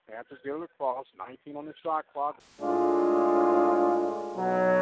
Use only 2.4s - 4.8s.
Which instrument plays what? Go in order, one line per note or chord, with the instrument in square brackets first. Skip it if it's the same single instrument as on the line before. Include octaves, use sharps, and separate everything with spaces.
[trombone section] A2 G#3 D4 F4
B1 B2 F#3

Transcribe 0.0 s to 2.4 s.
Panthers dealing across, 19 on the shot clock.